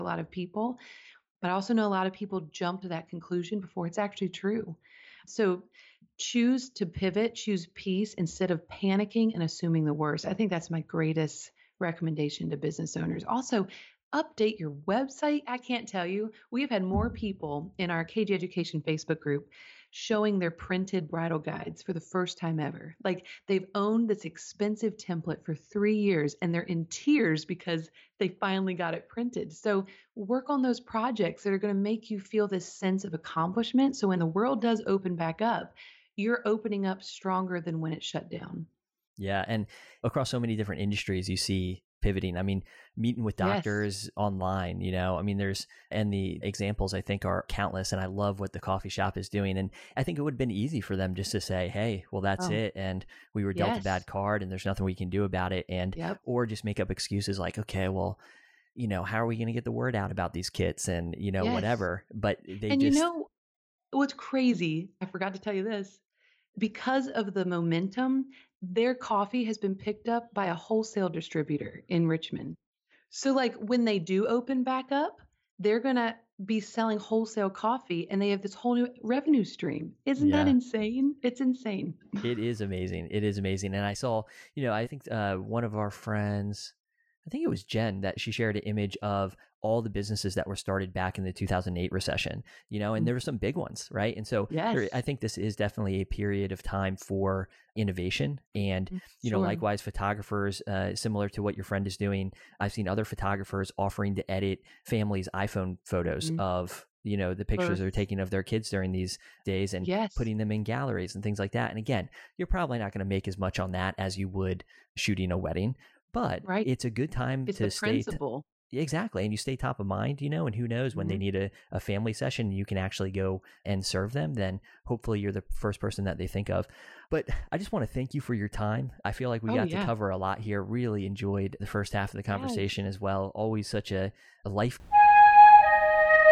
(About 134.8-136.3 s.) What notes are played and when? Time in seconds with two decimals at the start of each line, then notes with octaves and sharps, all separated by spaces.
134.92 G#5
135.61 D#5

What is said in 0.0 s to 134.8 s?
lot of people. But I also know a lot of people jump to that conclusion before it's actually true. So choose to pivot, choose peace instead of panicking and assuming the worst. I think that's my greatest recommendation to business owners. Also, update your website. I can't tell you. We've had more people in our KJ Education Facebook group showing their printed bridal guides for the first time ever. Like they've owned this expensive template for three years and they're in tears because they finally got it printed. So work on those projects that are going to make you feel this sense of accomplishment. So when the world does open back up, you're opening up stronger than when it shut down. Yeah. And across so many different industries, you see pivoting. I mean, meeting with doctors yes. online, you know, I mean, there's, and the examples I think are countless. And I love what the coffee shop is doing. And I think it would have been easy for them just to say, hey, well, that's oh. it. And we were dealt yes. a bad card and there's nothing we can do about it. And, yep. or just make up excuses like, okay, well, you know, how are we going to get the word out about these kits and, you know, yes. whatever. But they and just, you know, what's crazy, I forgot to tell you this because of the momentum, their coffee has been picked up by a wholesale distributor in Richmond. So, like when they do open back up, they're going to be selling wholesale coffee and they have this whole new revenue stream. Isn't yeah. that insane? It's insane. It is amazing. It is amazing. And I saw, you know, I think uh, one of our friends, I think it was Jen that she shared an image of all the businesses that were started back in the 2008 recession, you know, and there were some big ones, right? And so yes. there, I think this is definitely a period of time for innovation. And, mm, you sure. know, likewise, photographers, uh, similar to what your friend is doing, I've seen other photographers offering to edit families' iPhone photos mm-hmm. of you know the pictures they're taking of their kids during these days and yes. putting them in galleries and things like that and again you're probably not going to make as much on that as you would shooting a wedding but right. it's a good time it's to stay. Principle. T- exactly. And you stay top of mind, you know, and who knows when mm-hmm. they need a, a family session, you can actually go and serve them. Then hopefully you're the first person that they think of. But I just want to thank you for your time. I feel like we oh, got yeah. to cover a lot here. Really enjoyed the first half of the conversation yes. as well. Always such a, a life